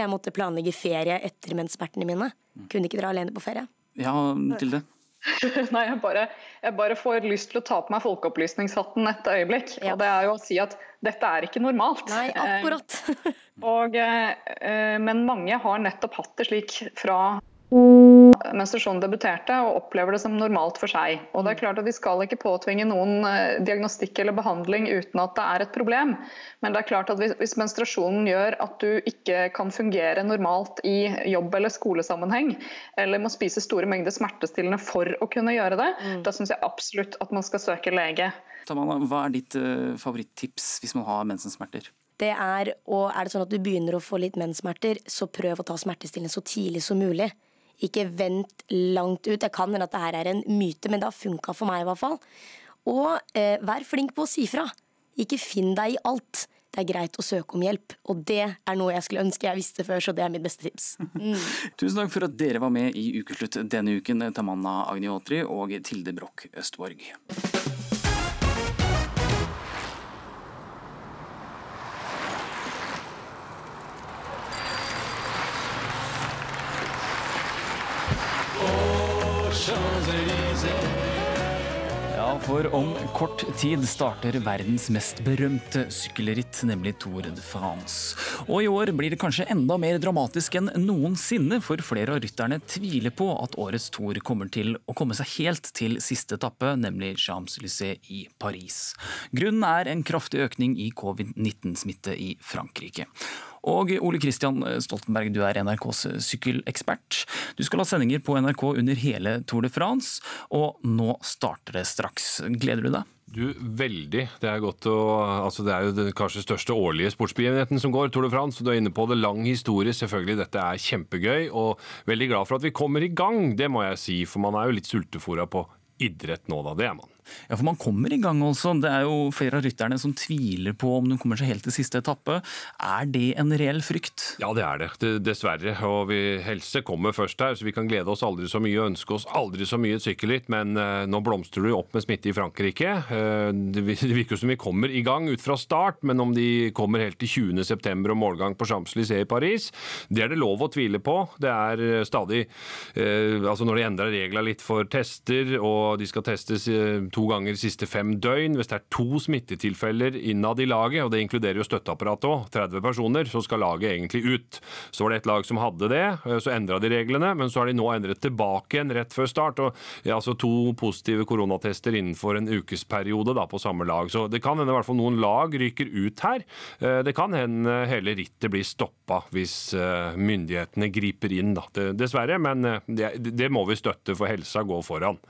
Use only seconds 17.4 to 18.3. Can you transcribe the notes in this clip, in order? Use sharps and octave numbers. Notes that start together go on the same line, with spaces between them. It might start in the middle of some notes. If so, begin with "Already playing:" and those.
B3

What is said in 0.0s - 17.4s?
Jeg måtte planlegge ferie etter menssmertene mine. Kunne ikke dra alene på ferie. Ja, til det. Nei, jeg bare, jeg bare, får lyst til å ta på meg folkeopplysningshatten et øyeblikk. Ja. Og det er jo å si at dette er ikke normalt. Nei, akkurat. og, eh, men mange har nettopp hatt det slik fra